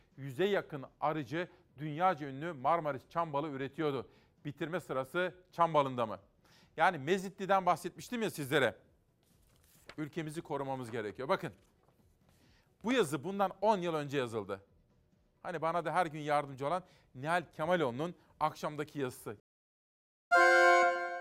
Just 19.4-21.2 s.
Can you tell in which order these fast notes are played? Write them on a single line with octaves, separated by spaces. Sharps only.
F5 C5 F4 F#5